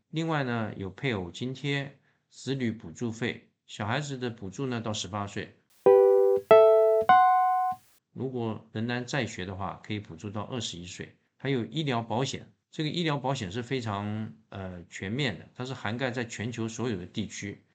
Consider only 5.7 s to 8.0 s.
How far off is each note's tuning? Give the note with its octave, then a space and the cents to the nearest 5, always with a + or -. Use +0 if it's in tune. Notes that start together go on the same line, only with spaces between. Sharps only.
G4 +0 B4 +0
A4 +0 E5 +0
F#5 +0 C6 +0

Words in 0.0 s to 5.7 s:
另外呢，有配偶津贴、子女补助费，小孩子的补助呢到十八岁。